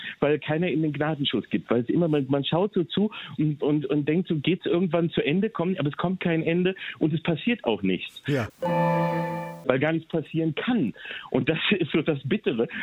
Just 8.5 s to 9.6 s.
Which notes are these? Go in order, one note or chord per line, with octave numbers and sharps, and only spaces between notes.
E3 B3 C5 D5 A5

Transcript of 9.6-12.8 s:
weil gar nichts passieren kann. Und das ist so das Bittere.